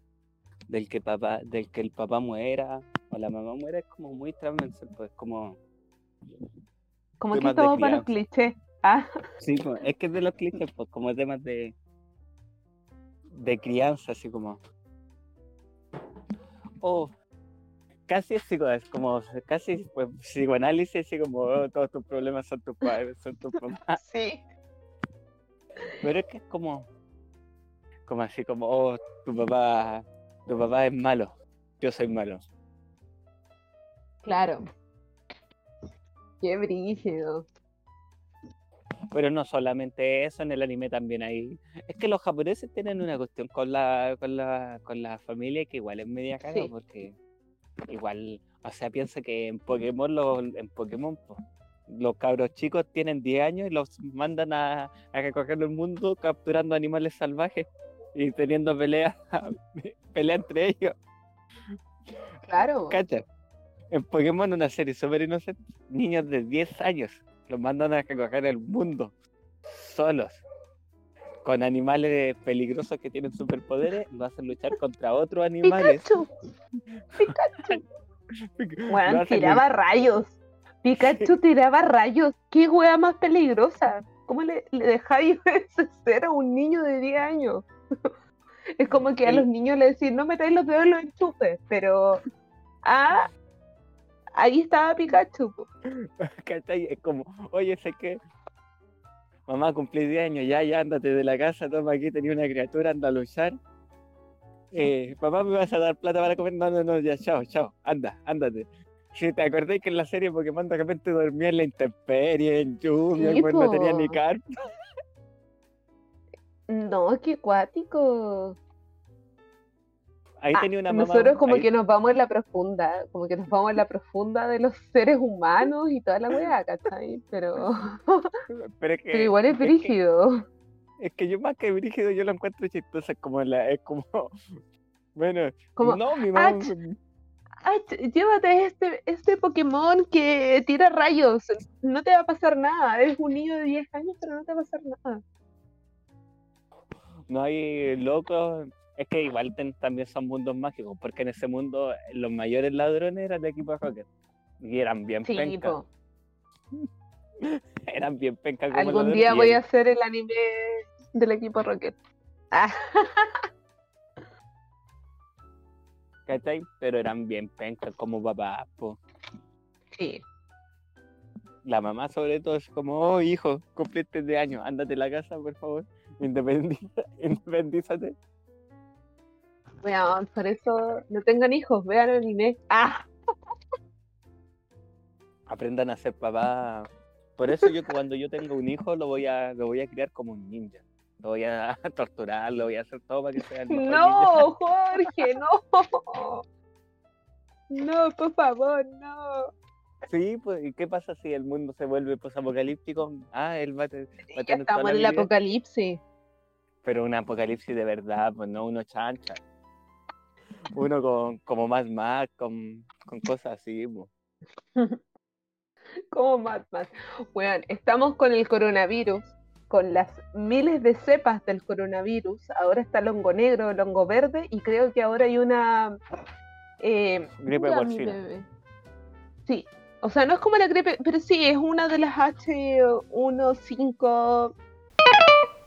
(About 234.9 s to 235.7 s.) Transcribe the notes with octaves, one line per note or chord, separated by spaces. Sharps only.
D#5
B4
G#5
E5
D5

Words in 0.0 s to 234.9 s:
del que papá, del que el papá muera o la mamá muera es como muy transversal, pues como Como que todo para los clichés. Ah, sí, pues, es que es de los clichés, pues como temas de de crianza, así como o casi es como casi pues, psicoanálisis, así como oh, todos tus problemas son tus padres, son tus papás. sí. Pero es que es como, como así como, oh, tu papá, tu papá es malo, yo soy malo. Claro. Qué brígido. Pero no solamente eso, en el anime también hay. Es que los japoneses tienen una cuestión con la, con la, con la familia que igual es media caga, Sí. porque igual, o sea, piensa que en Pokémon, los, en Pokémon, po, los cabros chicos tienen 10 años y los mandan a, a recorrer el mundo capturando animales salvajes y teniendo peleas, pelea entre ellos. Claro. ¿Cacha? En Pokémon, una serie súper inocente, niños de 10 años los mandan a recorrer el mundo solos, con animales peligrosos que tienen superpoderes, lo hacen luchar contra otros animales. Pikachu. Pikachu. Hacen tiraba rayos. Pikachu tiraba rayos. ¿Qué wea más peligrosa? ¿Cómo le, le dejáis ese ser a un niño de 10 años? Es como que a los niños le decís, no metáis los dedos en los enchufes, pero. Ah, ahí estaba Pikachu. Es como, oye, sé que mamá cumplí 10 años, ya, ya, ándate de la casa, toma aquí, tenía una criatura, anda a luchar. Eh, papá, ¿me vas a dar plata para comer? No, no, no, ya, chao, chao, anda, ándate. Si te acordáis que en la serie Pokémon de repente dormía en la intemperie, en lluvia, Sí, pues no tenía ni carpa. No, qué cuático. Ahí Ah, tenía una mamá. nosotros como ahí- que nos vamos en la profunda, como que nos vamos en la profunda de los seres humanos y toda la weá, ¿cachai? Pero, Pero es que, pero igual es es que- brígido. Es que yo más que brígido, yo lo encuentro chistoso, es como la, es como, bueno, Como, no, mi mamá, ch- "Ay, ch- llévate este, este Pokémon que tira rayos, no te va a pasar nada, eres un niño de 10 años, pero no te va a pasar nada. no hay locos, es que igual ten- también son mundos mágicos, porque en ese mundo los mayores ladrones eran de equipo Rocket, y eran bien Sí, pencas, po. eran bien pencas como algún día voy a hacer el anime del equipo Rocket. Ah, ¿cachai? Pero eran bien pencas como papás, po. sí. La mamá sobre todo es como, oh hijo, cumpliste de años, ándate a la casa, por favor, independízate. Weón, por eso no tengan hijos, vean anime. Ah, aprendan a ser papá. Por eso yo cuando yo tenga un hijo lo voy a lo voy a criar como un ninja. Lo voy a torturar, lo voy a hacer todo para que sea el mejor ninja. no, Jorge, no. No, por favor, no. Sí, pues ¿y qué pasa si el mundo se vuelve posapocalíptico? Ah, él va a, va tener toda estamos en el vida, apocalipsis. pero un apocalipsis de verdad, pues no uno chancha. Uno con como más más con, con cosas así. Como Mad Max. Weón, estamos con el coronavirus, con las miles de cepas del coronavirus. Ahora está el hongo negro, el hongo verde, y creo que ahora hay una. eh, Gripe porcina. Sí, o sea, no es como la gripe, pero sí, es una de las H15